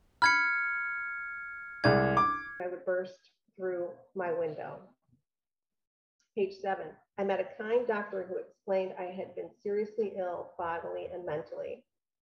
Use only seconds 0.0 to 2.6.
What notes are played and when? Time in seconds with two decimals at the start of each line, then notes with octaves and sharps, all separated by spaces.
0.22 B5 F6 G#6 C#7
1.84 C2 G#3 D5 G#6
2.17 D6